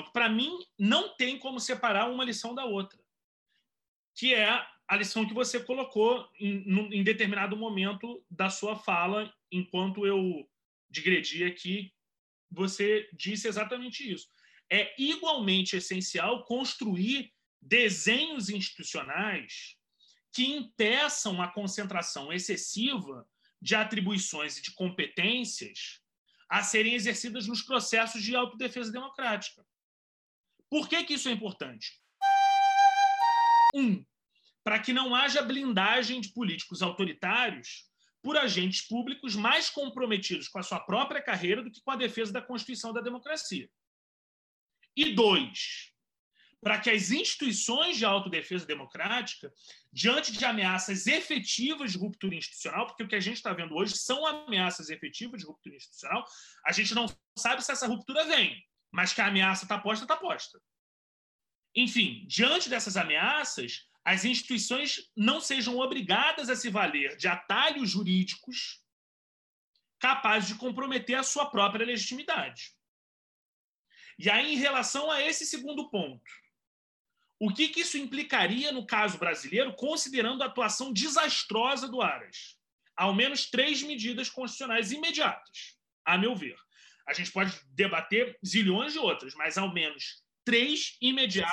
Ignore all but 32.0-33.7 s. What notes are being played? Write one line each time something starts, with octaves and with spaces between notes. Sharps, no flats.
G5
A#5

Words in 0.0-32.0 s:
Que, para mim, não tem como separar uma lição da outra, que é a lição que você colocou em, em determinado momento da sua fala, enquanto eu digredi aqui, você disse exatamente isso. É igualmente essencial construir desenhos institucionais que impeçam a concentração excessiva de atribuições e de competências a serem exercidas nos processos de autodefesa democrática. Por que, que isso é importante?